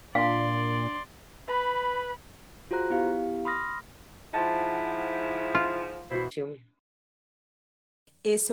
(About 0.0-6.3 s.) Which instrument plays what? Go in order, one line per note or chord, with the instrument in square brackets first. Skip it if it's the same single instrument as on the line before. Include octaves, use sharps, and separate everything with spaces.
[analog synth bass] A#2 [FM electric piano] D4 [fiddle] D5 C6 [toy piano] F5
[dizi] B4 [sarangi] B5
[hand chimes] F4 F#4 G#4 C5 A#5 F#6
B3 E4 G4 F5
B5 C6 D#6 F6 A#6
[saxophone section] G#2 F3 [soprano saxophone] E4 [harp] C5 F#5 A5
[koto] F4
[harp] B2 E3 F#4 [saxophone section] E4 C5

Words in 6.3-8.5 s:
filme? Esse